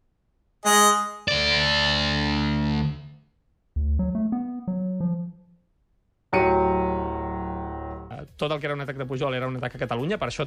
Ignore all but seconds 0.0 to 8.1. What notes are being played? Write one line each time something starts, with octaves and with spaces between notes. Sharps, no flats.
G#3 G#4 D#5
D2 D5
D2
F#3
A3
B3
F#3
F3
D1 F#3 G4 C#7 D#7